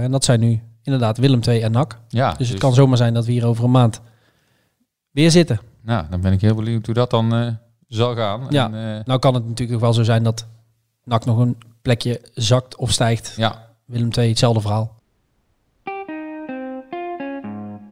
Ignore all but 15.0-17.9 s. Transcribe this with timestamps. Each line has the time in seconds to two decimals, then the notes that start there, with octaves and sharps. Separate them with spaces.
15.87 G4
16.09 D#4
16.49 C4
16.93 F4
17.20 C#4
17.44 G#2